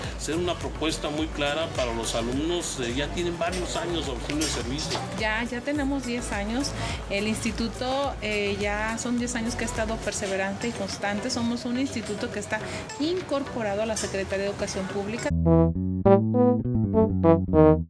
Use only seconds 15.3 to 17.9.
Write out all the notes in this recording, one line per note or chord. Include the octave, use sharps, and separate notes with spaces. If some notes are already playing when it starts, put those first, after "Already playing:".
Already playing: E2
E3
F#2
A2 G3
B3
C3
B2
A2
G2
F#2 A3
G2
F#2
E3
F#2
E2 D#3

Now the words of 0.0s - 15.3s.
ser una propuesta muy clara para los alumnos, ya tienen varios años ofreciendo el servicio. Ya, ya tenemos 10 años el instituto eh, ya son 10 años que ha estado perseverante y constante. Somos un instituto que está incorporado a la Secretaría de Educación Pública.